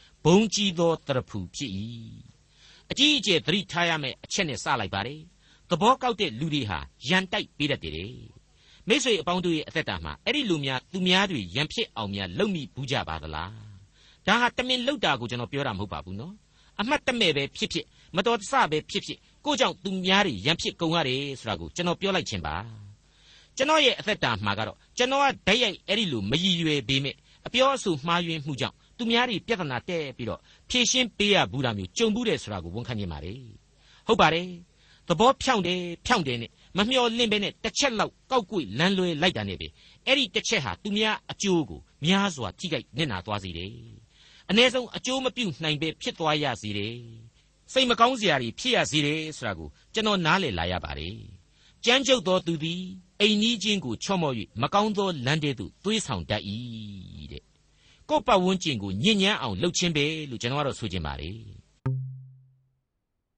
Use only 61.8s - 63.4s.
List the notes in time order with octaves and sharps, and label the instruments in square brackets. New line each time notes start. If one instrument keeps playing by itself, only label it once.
[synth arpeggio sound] C3